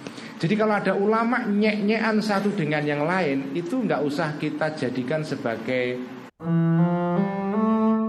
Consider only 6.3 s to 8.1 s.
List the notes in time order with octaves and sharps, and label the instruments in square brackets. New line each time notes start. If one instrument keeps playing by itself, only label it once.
[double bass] E3
F3
G3
A3